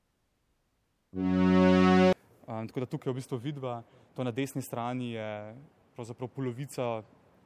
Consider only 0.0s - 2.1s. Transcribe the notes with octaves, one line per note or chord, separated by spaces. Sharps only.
F#2 F#3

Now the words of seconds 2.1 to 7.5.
Um, tako da tukaj v bistvu vidva, to na desni strani je pravzaprav polovica